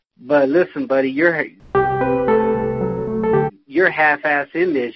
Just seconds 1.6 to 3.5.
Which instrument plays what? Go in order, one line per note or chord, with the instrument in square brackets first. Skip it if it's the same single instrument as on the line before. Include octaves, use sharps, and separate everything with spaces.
[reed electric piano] C2 G4
C4 B4
A3 A4
C2
F#3
A3
A4
D3 G4